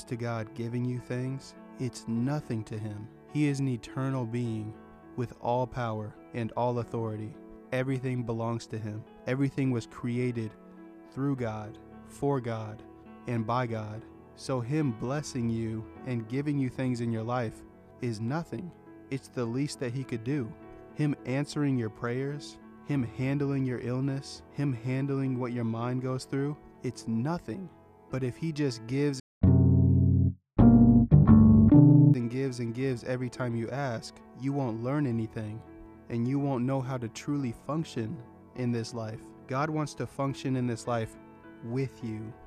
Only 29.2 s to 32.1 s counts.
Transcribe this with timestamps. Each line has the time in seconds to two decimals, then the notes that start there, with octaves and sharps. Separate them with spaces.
29.43 F#2 C3
30.58 G1 B2 D3 A#3
31.11 D2 G2 D3
31.26 A1 D2 G2 A3
31.71 C3 D#3 D4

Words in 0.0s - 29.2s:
to God giving you things, it's nothing to Him. He is an eternal being with all power and all authority. Everything belongs to Him. Everything was created through God, for God, and by God. So, Him blessing you and giving you things in your life is nothing. It's the least that He could do. Him answering your prayers, Him handling your illness, Him handling what your mind goes through, it's nothing. But if He just gives